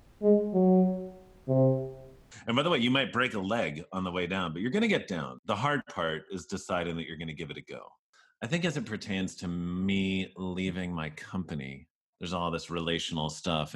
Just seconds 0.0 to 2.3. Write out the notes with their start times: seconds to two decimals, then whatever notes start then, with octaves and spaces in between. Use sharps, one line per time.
0.22 G#3
0.54 F#3
1.48 C3